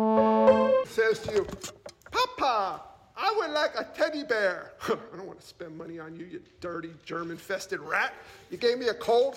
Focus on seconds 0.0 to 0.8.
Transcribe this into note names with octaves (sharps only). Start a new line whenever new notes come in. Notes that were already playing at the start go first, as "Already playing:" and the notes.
Already playing: A3
C#5
C5